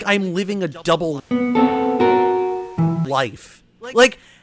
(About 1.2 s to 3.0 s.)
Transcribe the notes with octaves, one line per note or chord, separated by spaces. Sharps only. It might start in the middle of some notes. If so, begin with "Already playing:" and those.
B3
B3 C4 A4
F#4 A#4
E3